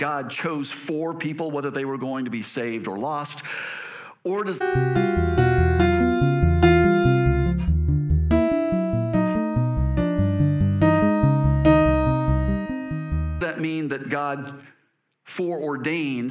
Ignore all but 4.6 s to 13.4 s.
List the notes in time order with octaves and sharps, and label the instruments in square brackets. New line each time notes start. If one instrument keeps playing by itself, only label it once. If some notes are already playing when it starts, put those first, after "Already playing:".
Already playing: [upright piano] F#4 G4
[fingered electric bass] C3
[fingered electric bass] G3 [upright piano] F4
[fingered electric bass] E2
[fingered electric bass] B2 [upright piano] F#4
[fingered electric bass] E2
[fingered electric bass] F#3 [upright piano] F4
[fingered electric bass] B3
C#3
E2
[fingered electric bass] E3 [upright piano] F4
[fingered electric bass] G3
C3
C#2
F3
D#2
D3
D#2
[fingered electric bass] A#3 [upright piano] E4
[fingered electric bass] D4
F#3
A#2
[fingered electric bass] F#3 [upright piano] D#4
[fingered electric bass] A3
B2
C2
[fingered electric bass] F3 [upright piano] D4
[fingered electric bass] G2
D3
G2
[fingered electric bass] E3 [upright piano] D#4
[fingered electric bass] G#3
C#3
C#2
[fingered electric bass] D#3 [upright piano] D#4
[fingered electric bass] C2
C3
C2
G3
C4
D#3
D#2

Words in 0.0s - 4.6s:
God chose for people, whether they were going to be saved or lost? Or does